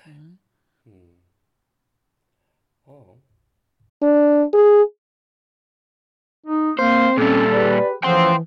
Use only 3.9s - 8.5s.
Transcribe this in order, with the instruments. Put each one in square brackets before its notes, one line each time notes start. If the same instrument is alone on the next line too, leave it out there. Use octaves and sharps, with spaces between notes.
[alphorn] D4
G#4
[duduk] D#4
[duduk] A#3 [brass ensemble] C4 [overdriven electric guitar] C5
[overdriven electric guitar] A#2 G3 [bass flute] C#4 [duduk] A4
[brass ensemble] G4 G#4 B4 [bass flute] D5
[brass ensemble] A2 C#3 F#5 [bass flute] E3 [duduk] F3 [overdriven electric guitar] G5 C6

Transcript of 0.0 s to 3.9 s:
Mm. Mm. Ja.